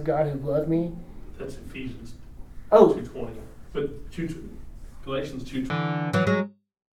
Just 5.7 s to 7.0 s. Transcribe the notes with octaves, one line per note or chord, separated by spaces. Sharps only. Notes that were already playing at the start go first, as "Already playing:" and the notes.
Already playing: D3 E3
E3 F#3
F#3 G#3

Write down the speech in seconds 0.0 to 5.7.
God who loved me. That's Ephesians Oh. Two twenty, but two, Galatians two